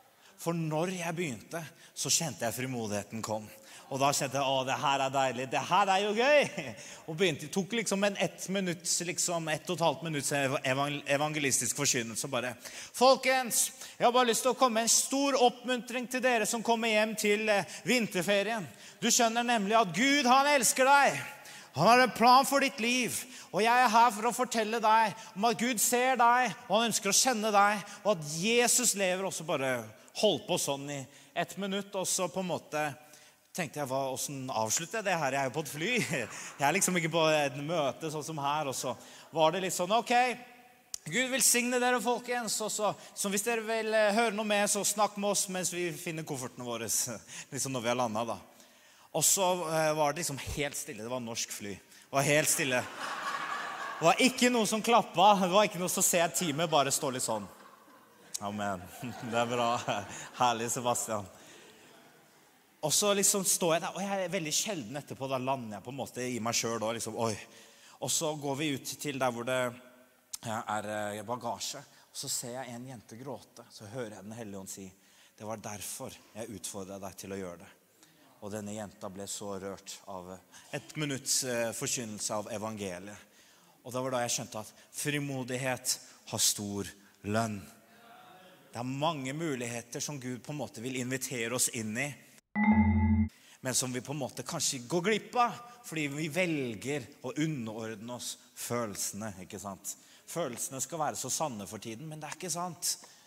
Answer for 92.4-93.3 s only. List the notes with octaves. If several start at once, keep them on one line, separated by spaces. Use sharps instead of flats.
G#3
A3
F2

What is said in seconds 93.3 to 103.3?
men som vi på en måte kanskje går glipp av fordi vi velger å underordne oss følelsene. ikke sant? Følelsene skal være så sanne for tiden, men det er ikke sant.